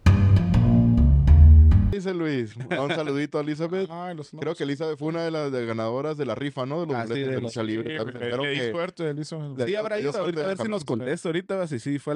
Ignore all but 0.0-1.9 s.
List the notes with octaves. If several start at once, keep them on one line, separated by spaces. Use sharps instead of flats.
G2
F3
A#1
C#2
D#2
G2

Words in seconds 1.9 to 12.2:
Dice Luis. Un saludito a Elizabeth. Ay, los Creo que Elizabeth fue una de las de ganadoras de la rifa, ¿no? De los Ah, sí, de lucha libre. Sí, que- suerte. Le- Sí, habrá ido ahorita a ver si nos contesta ahorita, si sí fue a